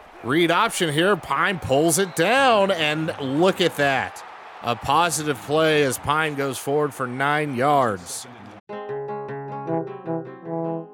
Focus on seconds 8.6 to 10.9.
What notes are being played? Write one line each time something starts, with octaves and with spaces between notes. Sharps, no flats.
G#3 C4
C#3
G#3 C#4
C#3
G#3 C#4
C3 E3
F#3 C4 E4
C3 E3
F#3 C4 E4
C#3 E3
G#3 C4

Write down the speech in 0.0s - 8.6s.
Read option here. Pyne pulls it down, and look at that. A positive play as Pyne goes forward for nine yards.